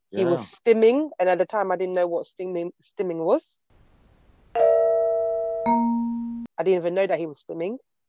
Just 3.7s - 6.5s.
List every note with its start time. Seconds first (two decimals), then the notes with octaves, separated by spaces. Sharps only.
4.55 A#4 D5 E5 F5
5.66 A#3